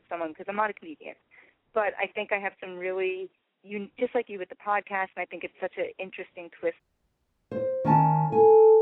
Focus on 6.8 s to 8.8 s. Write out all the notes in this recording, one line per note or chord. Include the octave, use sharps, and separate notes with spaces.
C5
D#3 C#4 A5
A4 G#5